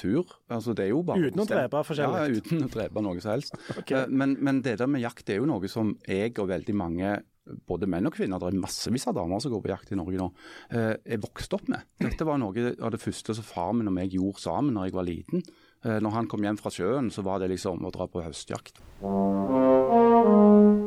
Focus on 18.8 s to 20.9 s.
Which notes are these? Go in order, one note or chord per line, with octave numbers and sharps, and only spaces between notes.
G2
C3
A#3
G#3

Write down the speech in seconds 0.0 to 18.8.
tur. Altså, det er jo bare Uten å drepe forskjellig? Ja, uten å drepe noe som helst. Ok. Eh, men, men det der med jakt det er jo noe som jeg og veldig mange både menn og kvinner, det er massevis av damer som går på jakt i Norge nå, eh, er vokst opp med. Dette var noe av det første som far min og meg gjorde sammen når jeg var liten. Eh, Når han kom hjem fra sjøen, så var det liksom å dra på høstjakt